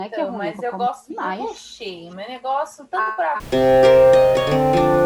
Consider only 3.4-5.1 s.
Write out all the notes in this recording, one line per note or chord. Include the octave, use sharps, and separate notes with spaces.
C3
G4 A#4 C5
D#5
C#5 D#5
D3 C4
F3 D4